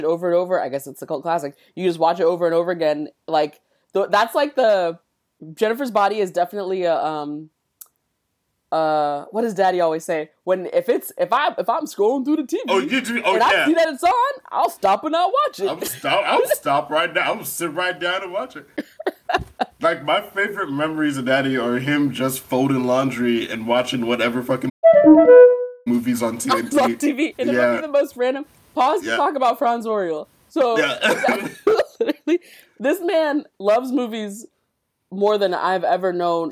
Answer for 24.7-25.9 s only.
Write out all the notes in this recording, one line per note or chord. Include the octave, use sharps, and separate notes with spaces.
E5
D5
D#4
E5
B4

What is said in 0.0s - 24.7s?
over and over. I guess it's a cult classic. You just watch it over and over again. Like th- that's like the Jennifer's Body is definitely a um. Uh, what does Daddy always say? When if it's if I if I'm scrolling through the TV Oh, you do. Oh and I see that it's on, I'll stop and I'll watch it. I'm stop. I'll stop right now. I'm sit right down and watch it. like my favorite memories of Daddy are him just folding laundry and watching whatever fucking